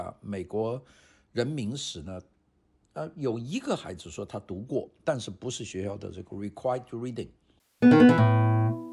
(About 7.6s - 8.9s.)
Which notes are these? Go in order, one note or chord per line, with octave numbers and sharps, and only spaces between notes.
B3
D#3
B3
E3
A2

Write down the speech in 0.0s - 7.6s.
美国人民史呢？呃，有一个孩子说他读过，但是不是学校的这个 required reading